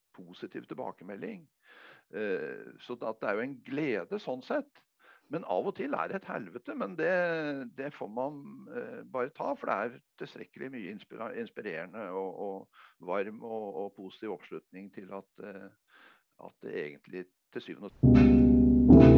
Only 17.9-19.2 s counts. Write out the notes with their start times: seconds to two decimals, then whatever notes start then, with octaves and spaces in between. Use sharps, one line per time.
18.03 C#2 B2 G3
18.89 D2 C3 E3 A3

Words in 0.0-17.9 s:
positiv tilbakemelding. så det er jo en glede sånn sett. Men av og til er det et helvete. Men det, det får man uh, bare ta, for det er tilstrekkelig mye inspirerende og, og varm og, og, positiv oppslutning til at, at, det egentlig til syvende